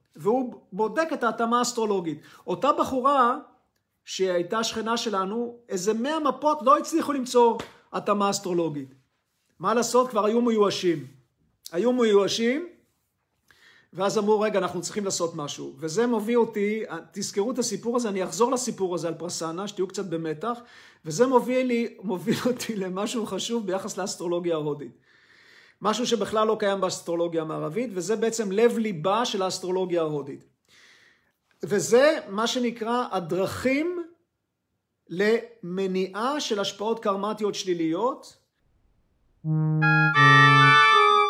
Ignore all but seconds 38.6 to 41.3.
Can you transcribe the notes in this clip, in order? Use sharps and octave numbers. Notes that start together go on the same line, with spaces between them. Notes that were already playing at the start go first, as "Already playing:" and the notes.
D#3
G#5 F6
C#3 A4 D6 A#6
F#6
G#4 D#6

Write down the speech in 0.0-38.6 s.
והוא בודק את ההתאמה האסטרולוגית. אותה בחורה, שהייתה שכנה שלנו, איזה 100 מפות לא הצליחו למצוא התאמה אסטרולוגית. מה לעשות? כבר היו מיואשים. היו מיואשים, ואז אמרו, רגע, אנחנו צריכים לעשות משהו. וזה מוביל אותי, תזכרו את הסיפור הזה, אני אחזור לסיפור הזה על פרסנה, שתהיו קצת במתח, וזה מוביל, לי, מוביל אותי למשהו חשוב ביחס לאסטרולוגיה ההודית. משהו שבכלל לא קיים באסטרולוגיה המערבית, וזה בעצם לב ליבה של האסטרולוגיה ההודית. וזה מה שנקרא הדרכים למניעה של השפעות קרמטיות שליליות